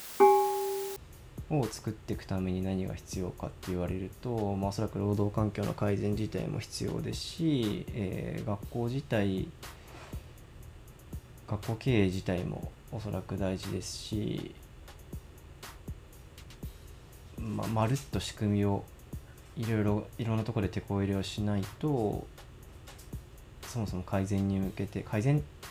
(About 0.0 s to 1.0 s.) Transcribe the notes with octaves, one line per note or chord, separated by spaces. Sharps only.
G4 G#5